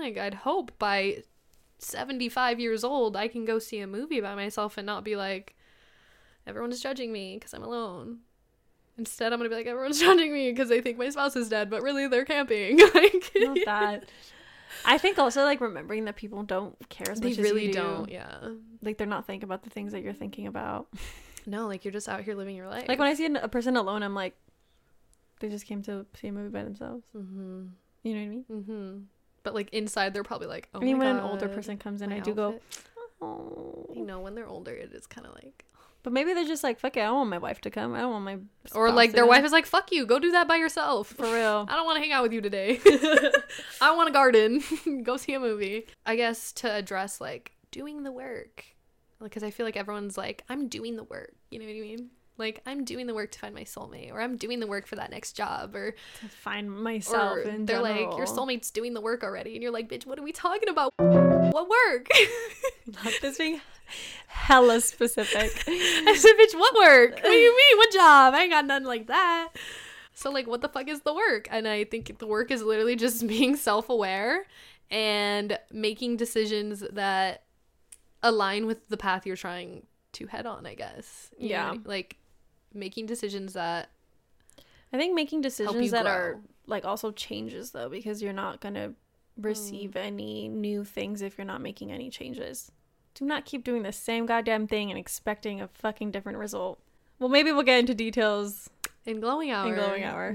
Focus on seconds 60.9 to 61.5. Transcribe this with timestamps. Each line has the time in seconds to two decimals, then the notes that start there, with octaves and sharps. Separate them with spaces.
60.99 F3 D5
61.14 C3 C#5
61.30 F3 E5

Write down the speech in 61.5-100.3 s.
What work? Not this being hella specific. I said, bitch, what work? What do you mean? What job? I ain't got nothing like that. So, like, what the fuck is the work? And I think the work is literally just being self aware and making decisions that align with the path you're trying to head on, I guess. You Yeah. I- Like, making decisions that. I think making decisions that are like also changes though because you're not gonna receive Mm. any new things if you're not making any changes. Do not keep doing the same goddamn thing and expecting a fucking different result. Well, maybe we'll get into details. In glowing hour. In Glowing Hour.